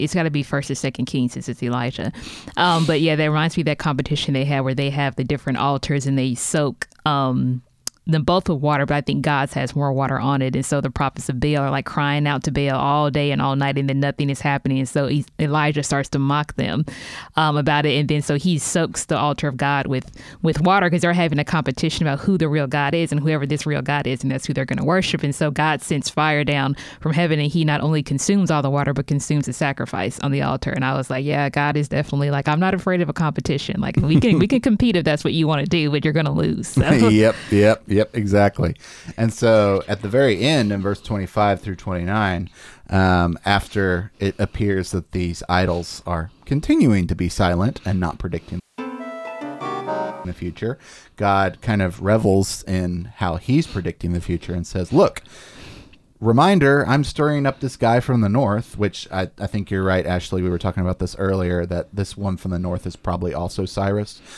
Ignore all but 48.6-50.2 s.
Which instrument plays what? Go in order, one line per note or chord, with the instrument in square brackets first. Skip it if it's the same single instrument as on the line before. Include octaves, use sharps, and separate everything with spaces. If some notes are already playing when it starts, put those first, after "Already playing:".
[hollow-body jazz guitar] B3 C4 A4
[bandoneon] E5
[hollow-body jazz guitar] B4 A5
[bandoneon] C#3 [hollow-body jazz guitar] D4
[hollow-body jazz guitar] C3 A3 G4 [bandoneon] D#3 F#4 D6
[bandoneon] F#3 G#3 D#4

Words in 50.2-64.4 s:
the future, God kind of revels in how He's predicting the future and says, "Look." Reminder i'm stirring up this guy from the north which I, I think you're right ashley. We were talking about this earlier that this one from the north is probably also cyrus.